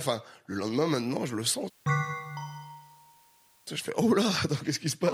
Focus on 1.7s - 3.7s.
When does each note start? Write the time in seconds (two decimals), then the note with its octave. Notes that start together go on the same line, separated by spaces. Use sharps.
1.86 D3 C#6 D6 F#6 B6 C7
2.37 A#5